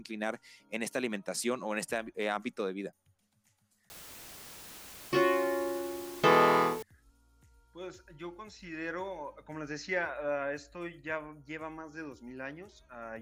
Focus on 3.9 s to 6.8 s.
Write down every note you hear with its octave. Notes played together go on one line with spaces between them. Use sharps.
C#4 F4 F#4
B2 E3 G#3 A4